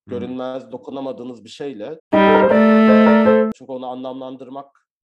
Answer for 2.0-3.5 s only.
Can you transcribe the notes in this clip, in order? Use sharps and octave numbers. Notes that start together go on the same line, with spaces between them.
G3 D#4 G4
A4
A#4
C5
A3 A#4 D5
C5 D#5
A#4 D5
A4 C5